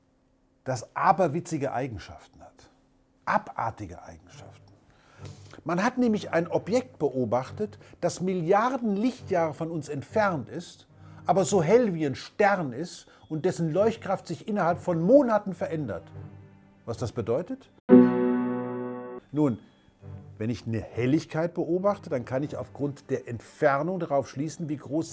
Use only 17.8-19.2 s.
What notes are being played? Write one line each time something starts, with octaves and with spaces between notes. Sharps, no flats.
B2 F#3 B3